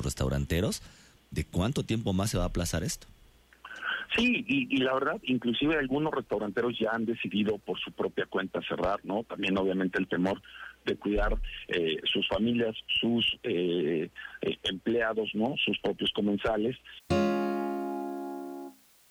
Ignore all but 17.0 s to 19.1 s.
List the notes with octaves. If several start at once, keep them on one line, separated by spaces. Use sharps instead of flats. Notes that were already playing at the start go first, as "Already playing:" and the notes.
G#3 C#4 F4